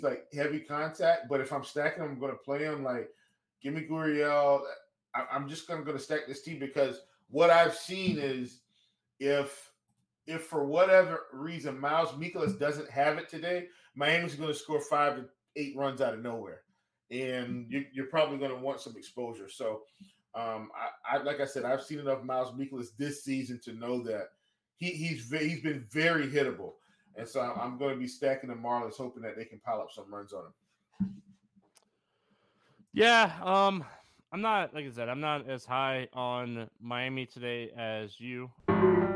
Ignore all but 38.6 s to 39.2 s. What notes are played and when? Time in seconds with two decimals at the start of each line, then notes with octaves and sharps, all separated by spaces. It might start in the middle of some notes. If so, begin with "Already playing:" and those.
38.68 G#1 G#2 F3 G4
38.82 F#4
38.94 F4
39.01 G3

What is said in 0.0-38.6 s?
like heavy contact. But if I'm stacking I'm gonna play him like give me Gurriel. I, am just gonna gonna stack this team because what I've seen is if if for whatever reason Miles Mikolas doesn't have it today, Miami's gonna score five to eight runs out of nowhere. And you, you're probably gonna want some exposure. So um, I, I, like I said, I've seen enough Miles Mikolas this season to know that he he's he's been very hittable, and so I'm, going to be stacking the Marlins, hoping that they can pile up some runs on him. Yeah, um, I'm not like I said, I'm not as high on Miami today as you.